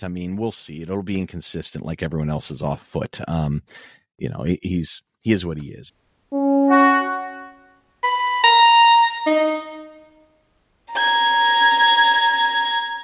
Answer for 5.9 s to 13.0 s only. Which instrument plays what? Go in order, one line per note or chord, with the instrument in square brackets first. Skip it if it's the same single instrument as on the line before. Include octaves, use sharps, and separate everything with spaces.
[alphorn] C#4
[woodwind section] F#4
[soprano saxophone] B5
A#5
D#4
[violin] A#5 G#6